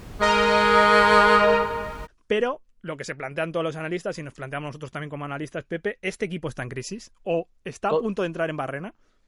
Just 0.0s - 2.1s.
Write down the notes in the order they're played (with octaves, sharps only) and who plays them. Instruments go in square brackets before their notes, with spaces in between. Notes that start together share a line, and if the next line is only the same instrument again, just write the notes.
[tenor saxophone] G#3 [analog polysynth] A#4 D#5 A#5